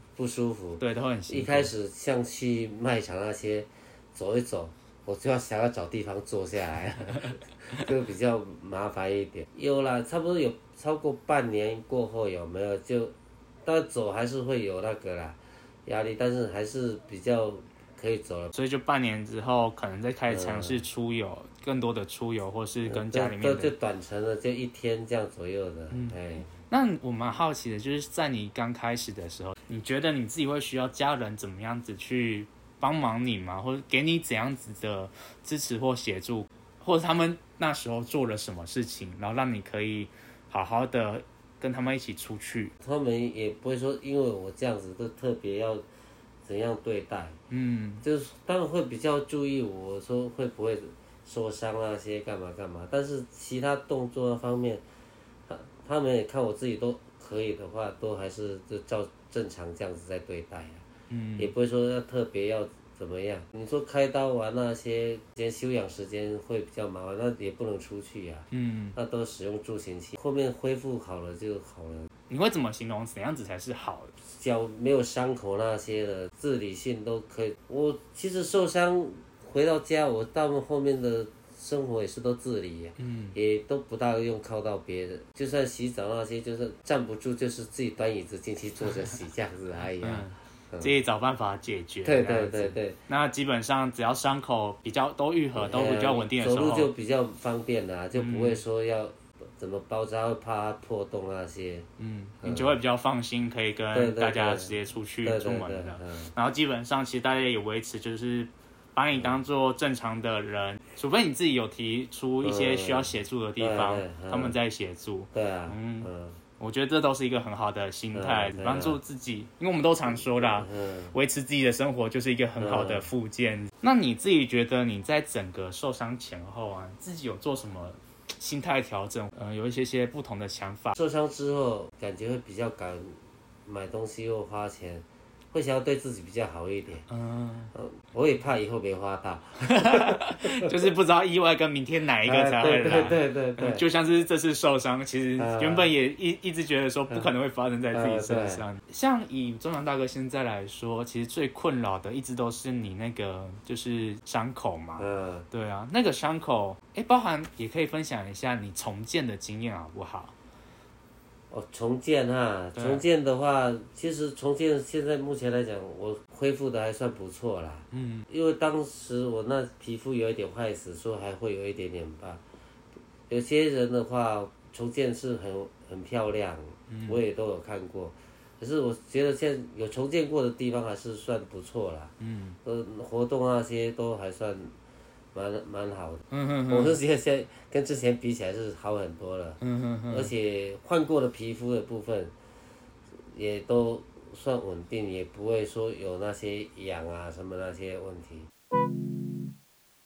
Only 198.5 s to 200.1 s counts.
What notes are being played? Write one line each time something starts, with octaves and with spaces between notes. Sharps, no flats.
C#3 E3 G#3 C4 F4 B4